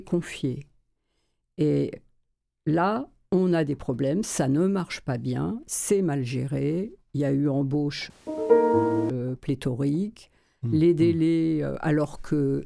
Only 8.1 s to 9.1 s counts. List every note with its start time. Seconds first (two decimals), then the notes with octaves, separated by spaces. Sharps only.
8.27 D#4
8.38 A4
8.49 A#3 D#4 A#4
8.73 A2